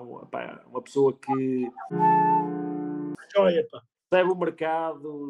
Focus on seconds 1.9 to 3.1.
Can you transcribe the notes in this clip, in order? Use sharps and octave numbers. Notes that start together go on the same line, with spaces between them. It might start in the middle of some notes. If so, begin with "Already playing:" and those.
Already playing: D3 F3 G#3
A5